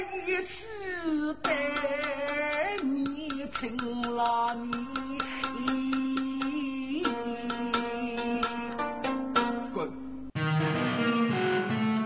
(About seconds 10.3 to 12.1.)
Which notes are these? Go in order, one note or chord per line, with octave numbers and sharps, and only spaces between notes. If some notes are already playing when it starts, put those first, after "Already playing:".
D#3
E4 A#4
B3 D#4
A#3
G#3 F#4
A3